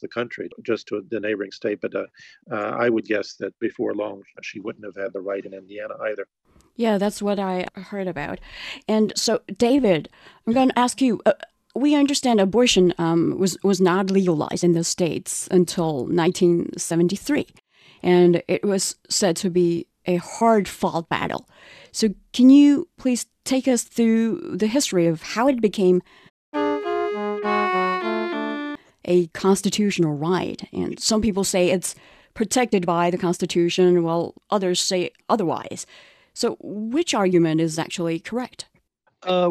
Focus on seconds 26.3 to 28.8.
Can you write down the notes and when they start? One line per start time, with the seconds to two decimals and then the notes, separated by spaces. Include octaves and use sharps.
26.54 D4 G#4
26.84 F4 G#4
27.14 G#3
27.44 G#3 F#4
27.74 F#3
28.03 A3 F4
28.32 A3 D4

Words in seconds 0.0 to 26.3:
the country just to the neighboring state. But uh, uh, I would guess that before long, she wouldn't have had the right in Indiana either. Yeah, that's what I heard about. And so, David, I'm going to ask you. Uh, we understand abortion um, was was not legalized in the states until 1973, and it was said to be a hard fought battle. So, can you please take us through the history of how it became